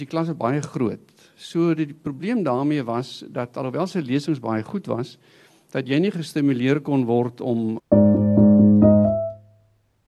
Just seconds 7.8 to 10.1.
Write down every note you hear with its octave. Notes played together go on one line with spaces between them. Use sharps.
G#2 D5
G#2
G#2
G#2
G#2 D#5
E5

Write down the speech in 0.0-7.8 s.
die klasse baie groot. So die, die probleem daarmee was dat alhoewel sy lesings baie goed was, dat jy nie gestimuleer kon word om